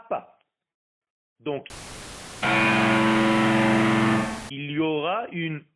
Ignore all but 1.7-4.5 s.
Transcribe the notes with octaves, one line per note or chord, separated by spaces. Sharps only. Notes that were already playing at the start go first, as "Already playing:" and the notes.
C2 A2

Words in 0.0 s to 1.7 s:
pas. Donc